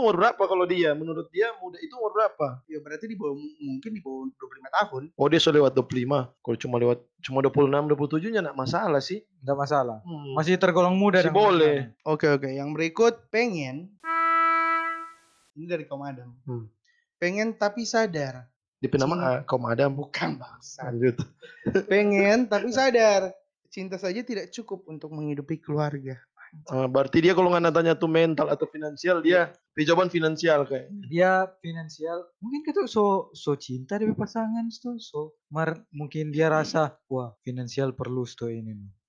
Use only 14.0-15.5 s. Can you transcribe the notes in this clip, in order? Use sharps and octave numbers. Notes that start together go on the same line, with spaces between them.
E4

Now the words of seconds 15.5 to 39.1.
ini dari kaum Adam. Hmm. Pengen tapi sadar. Nama Cinta. ah, kaum Adam. Bukan bangsa. Lanjut. Pengen tapi sadar. Cinta saja tidak cukup untuk menghidupi keluarga. Ah, berarti dia kalau nggak tanya tuh mental atau finansial dia jawaban finansial kayak. Dia finansial mungkin kita so so cinta dengan pasangan tuh so mar mungkin dia rasa wah finansial perlu sto ini nih.